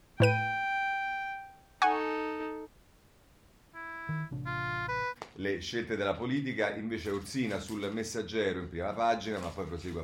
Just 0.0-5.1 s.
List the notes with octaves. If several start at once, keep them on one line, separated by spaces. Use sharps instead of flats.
A2 B4 G5 D#7
D#4 A4 F#5 G#5 C#6
E4
D#3
A1 C3 D4
F4
B4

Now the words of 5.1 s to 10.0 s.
le scelte della politica, invece Ursina sul messaggero in prima pagina, ma poi prosegue a